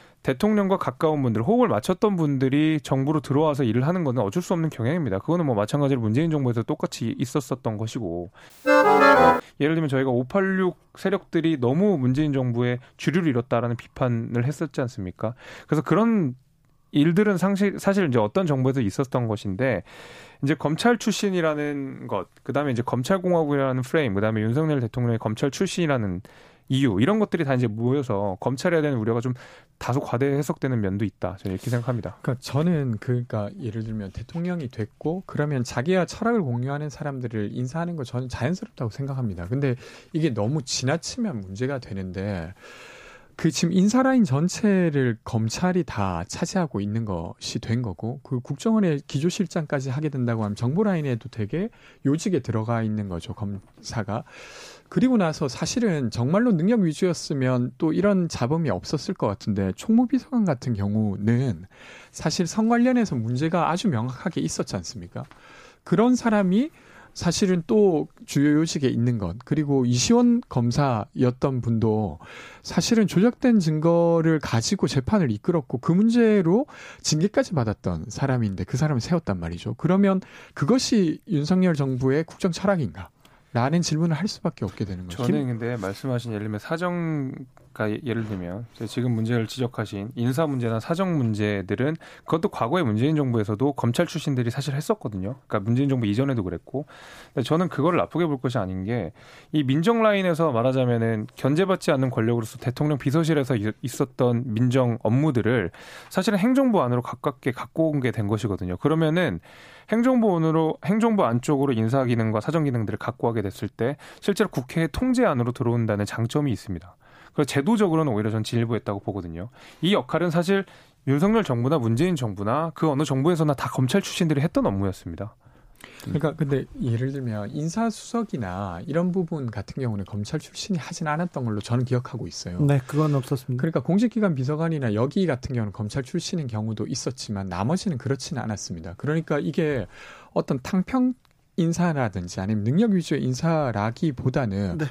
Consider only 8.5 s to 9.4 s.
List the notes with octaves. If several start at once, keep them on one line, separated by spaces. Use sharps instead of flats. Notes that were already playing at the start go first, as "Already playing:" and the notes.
D4 C5 E6
D3 G3 G#4
C#4 G#4 A4 D5 G#5
E2 C#3 C4 B4